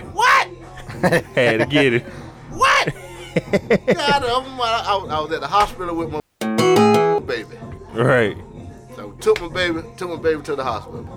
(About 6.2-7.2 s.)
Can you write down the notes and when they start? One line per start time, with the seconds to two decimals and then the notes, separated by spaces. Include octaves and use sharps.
6.41 A2
6.58 E3 F#4
6.76 A2 G#4
6.94 E3